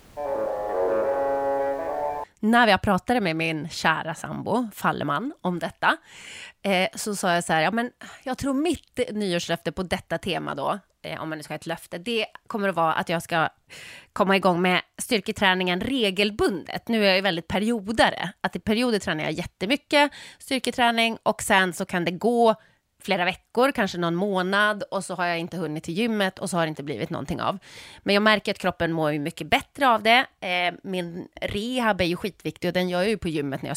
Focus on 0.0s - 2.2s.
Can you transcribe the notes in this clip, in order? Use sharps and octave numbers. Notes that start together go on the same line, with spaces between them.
D3
C#3
A2
G#2
G#2
F#2
A2
C#3
C#3
E3
D3
D3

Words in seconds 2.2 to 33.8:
när jag pratade med min kära sambo, Falleman, om detta, eh, så sa jag så här, ja men jag tror mitt nyårslöfte på detta tema då, eh, om man nu ska ha ett löfte, det kommer att vara att jag ska komma igång med styrketräningen regelbundet. Nu är jag ju väldigt periodare, att i perioder tränar jag jättemycket styrketräning och sen så kan det gå flera veckor, kanske någon månad och så har jag inte hunnit till gymmet och så har det inte blivit någonting av. Men jag märker att kroppen mår ju mycket bättre av det. Eh, min rehab är ju skitviktig och den gör jag ju på gymmet när jag